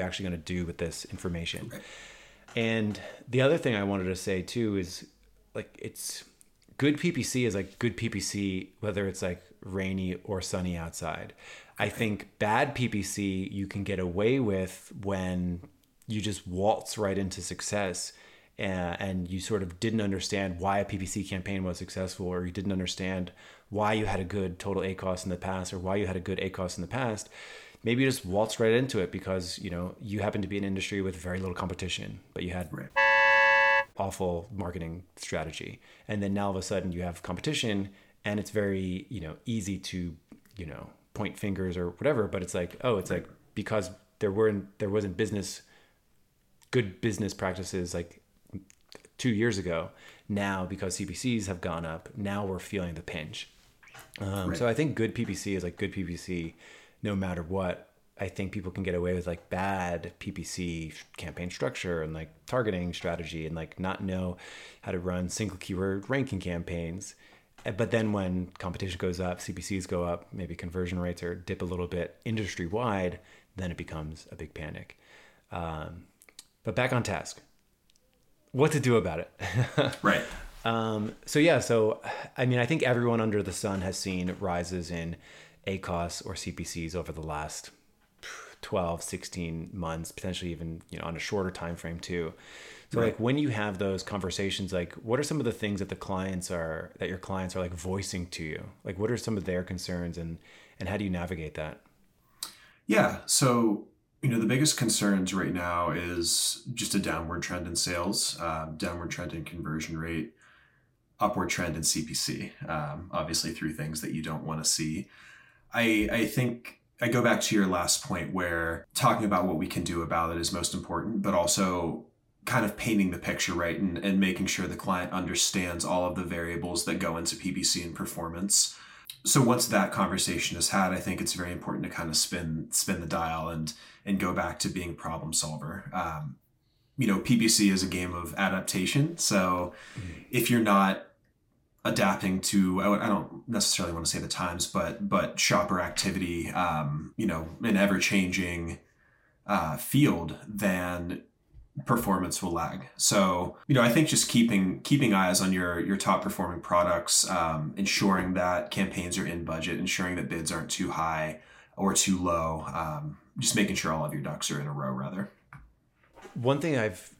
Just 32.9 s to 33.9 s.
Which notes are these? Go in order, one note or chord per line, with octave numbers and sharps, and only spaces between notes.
C#5 A5 B5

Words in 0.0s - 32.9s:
actually gonna do with this information? And the other thing I wanted to say too is like it's good PPC is like good PPC whether it's like rainy or sunny outside. I think bad PPC you can get away with when you just waltz right into success and you sort of didn't understand why a PPC campaign was successful or you didn't understand why you had a good total ACOS in the past or why you had a good ACOS in the past maybe you just waltz right into it because you know you happen to be an industry with very little competition but you had Right.